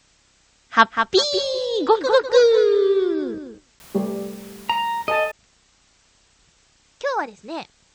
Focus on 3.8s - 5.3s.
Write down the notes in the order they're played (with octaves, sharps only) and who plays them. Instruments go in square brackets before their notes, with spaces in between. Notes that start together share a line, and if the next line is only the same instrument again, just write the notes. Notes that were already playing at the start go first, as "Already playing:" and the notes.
[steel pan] G3 A3 G4
[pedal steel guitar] A#5
[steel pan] A4 G#5 A5 [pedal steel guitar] D#5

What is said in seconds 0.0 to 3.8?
ハッピーごくごく